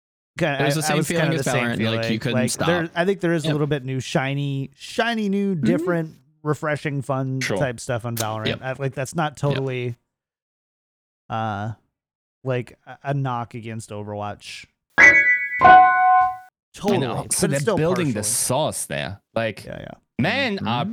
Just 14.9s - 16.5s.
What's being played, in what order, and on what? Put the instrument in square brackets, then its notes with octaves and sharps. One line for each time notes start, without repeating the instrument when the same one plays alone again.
[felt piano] G#6 B6 C#7
F#5 C6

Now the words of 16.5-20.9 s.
Totally, know. but So it's they're still building the partially. sauce there. Like, Yeah, yeah. man, are Mhm.